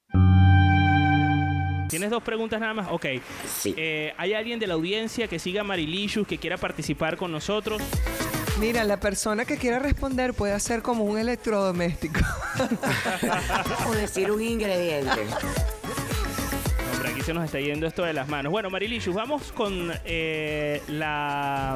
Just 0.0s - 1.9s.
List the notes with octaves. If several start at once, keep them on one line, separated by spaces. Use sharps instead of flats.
F#2 D3 G5